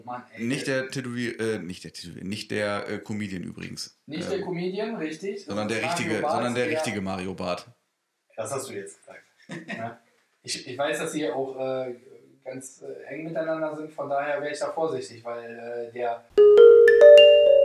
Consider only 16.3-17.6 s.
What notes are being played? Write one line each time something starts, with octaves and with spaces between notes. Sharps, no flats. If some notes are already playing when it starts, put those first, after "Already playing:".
G#4
A#4
A6
D5
F7
C#5